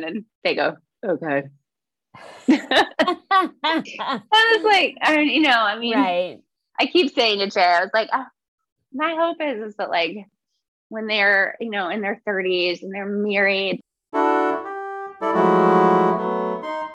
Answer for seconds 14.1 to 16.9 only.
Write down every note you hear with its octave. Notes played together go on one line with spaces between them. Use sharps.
D4 E4 F#4 A4
G4
G3 E4 A4 D5
F3 F#3 G#3 A3 E4 F#4
F#3 A3 B3
D#4 C6